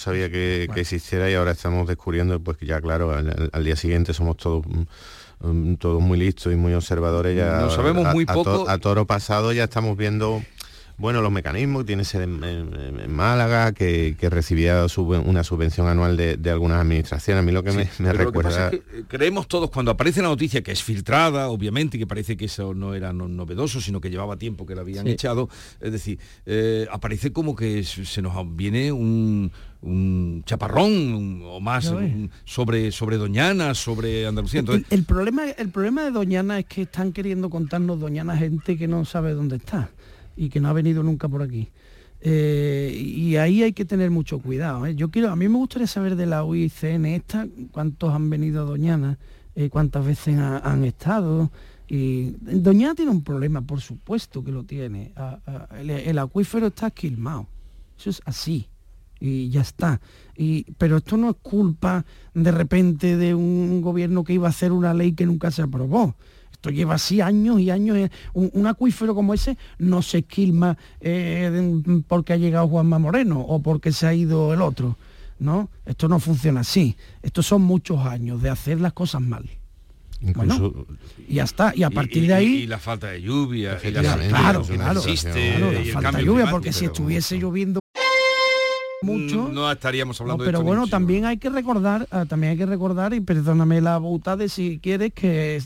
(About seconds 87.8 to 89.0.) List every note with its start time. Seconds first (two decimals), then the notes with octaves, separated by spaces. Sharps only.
87.97 C5 C6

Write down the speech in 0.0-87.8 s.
sabía que, que existiera y ahora estamos descubriendo, pues que ya claro, al, día siguiente somos todos mm, mm, todos muy listos y muy observadores. Ya No sabemos a- muy a to- poco. A, toro pasado ya estamos viendo, bueno, los mecanismos que tiene ser en, en- en Málaga, que, que recibía sub- una subvención anual de, de algunas administraciones. A mí lo que me, me Pero lo que recuerda... pasa es que eh, creemos todos cuando aparece la noticia que es filtrada, obviamente, y que parece que eso no era no- novedoso, sino que llevaba tiempo que la habían Sí. echado. Es decir, eh, aparece como que se nos viene un, un chaparrón un- o más un- sobre, sobre Doñana, sobre Andalucía. El, Entonces, el problema, el problema de Doñana es que están queriendo contarnos Doñana gente que no sabe dónde está y que no ha venido nunca por aquí. Eh, y ahí hay que tener mucho cuidado. ¿eh? Yo quiero, a mí me gustaría saber de la UICN esta, cuántos han venido a Doñana, eh, cuántas veces ha- han estado. Y Doñana tiene un problema, por supuesto que lo tiene. El, el acuífero está esquilmado. Eso es así y ya está. Y, pero esto no es culpa de repente de un gobierno que iba a hacer una ley que nunca se aprobó. Esto lleva así años y años. Eh, un, acuífero como ese no se esquilma eh, porque ha llegado Juanma Moreno o porque se ha ido el otro. ¿no? Esto no funciona así. Estos son muchos años de hacer las cosas mal. Incluso, y ya está, y a partir de ahí... Y, la falta de lluvia, claro, claro, existe, la falta de lluvia, porque si estuviese lloviendo